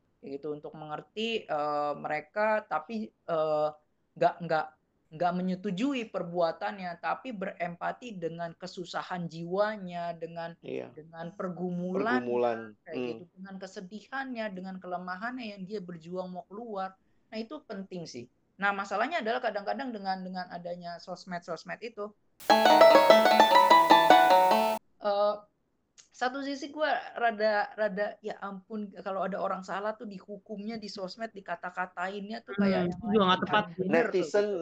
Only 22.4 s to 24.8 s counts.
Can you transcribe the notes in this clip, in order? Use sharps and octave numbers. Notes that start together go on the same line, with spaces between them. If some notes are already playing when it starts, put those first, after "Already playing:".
A3 G#5
D#3 F#5
E5
D#3 C#5
A3 E5
F#5
A3
A5
F#3 B5
E3 B5
E3 A5
E3 F#5
F#3
A3